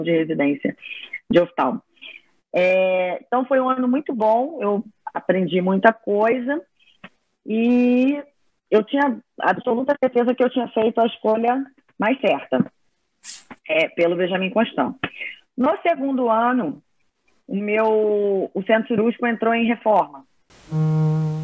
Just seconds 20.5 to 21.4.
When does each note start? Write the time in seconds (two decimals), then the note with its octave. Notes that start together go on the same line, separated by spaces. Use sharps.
20.70 D#3